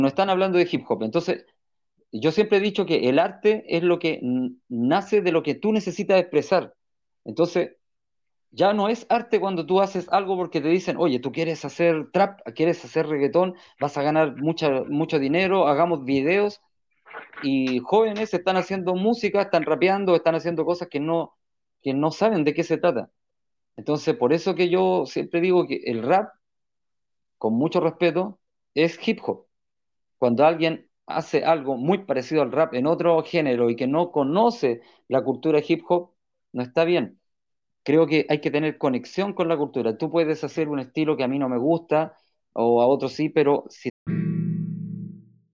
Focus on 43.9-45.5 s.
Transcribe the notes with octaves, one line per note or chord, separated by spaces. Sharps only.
A#2 D#3 E3 F#3 G3 A3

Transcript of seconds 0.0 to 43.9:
no están hablando de hip hop. Entonces, yo siempre he dicho que el arte es lo que nace de lo que tú necesitas expresar. Entonces, ya no es arte cuando tú haces algo porque te dicen, oye, tú quieres hacer trap, quieres hacer reggaetón, vas a ganar mucha, mucho dinero, hagamos videos. Y jóvenes están haciendo música, están rapeando, están haciendo cosas que no, que no saben de qué se trata. Entonces, por eso que yo siempre digo que el rap, con mucho respeto, es hip hop cuando alguien hace algo muy parecido al rap en otro género y que no conoce la cultura hip hop, no está bien. Creo que hay que tener conexión con la cultura. Tú puedes hacer un estilo que a mí no me gusta o a otros sí, pero si